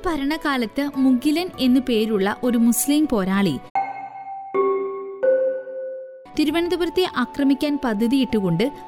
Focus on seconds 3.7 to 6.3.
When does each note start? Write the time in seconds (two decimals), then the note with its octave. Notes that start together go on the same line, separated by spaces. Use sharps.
3.75 G5
4.54 G4
5.23 C5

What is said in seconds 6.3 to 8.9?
തിരുവനന്തപുരത്തെ ആക്രമിക്കാൻ പദ്ധതിയിട്ടുകൊണ്ട്